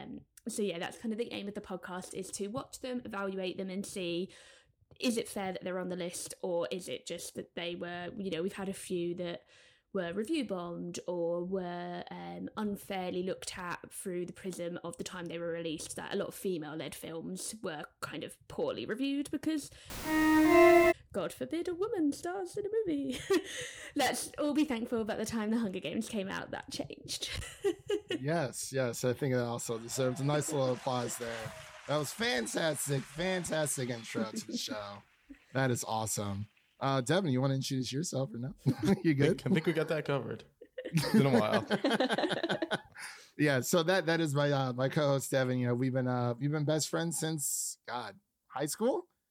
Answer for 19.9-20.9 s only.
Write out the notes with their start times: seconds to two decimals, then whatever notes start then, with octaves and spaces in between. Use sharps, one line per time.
20.05 D#4
20.48 F4 E5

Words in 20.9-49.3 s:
God forbid, a woman stars in a movie. Let's all be thankful that the time the Hunger Games came out, that changed. yes, yes. I think that also deserves a nice little applause there. That was fantastic, fantastic intro to the show. That is awesome. Uh, Devin, you want to introduce yourself or no? you good? I think we got that covered. It's been a while. yeah, so that that is my uh, my co-host Devin. You know, we've been uh we've been best friends since God high school.